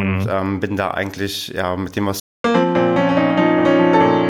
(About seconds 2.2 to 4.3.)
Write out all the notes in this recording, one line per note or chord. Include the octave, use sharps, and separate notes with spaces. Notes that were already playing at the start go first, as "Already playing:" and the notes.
A#3
F3 C4
A#2 C4
F3 C#4
C#4
A#2 D#4
C#4
F3 D#4
A#2
C#4
F3
A4
A#2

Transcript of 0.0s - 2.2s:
Und ähm, bin da eigentlich ja mit dem, was